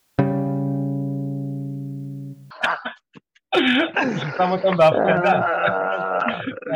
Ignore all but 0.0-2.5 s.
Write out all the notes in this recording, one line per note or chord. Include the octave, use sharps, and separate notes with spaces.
C#3 G3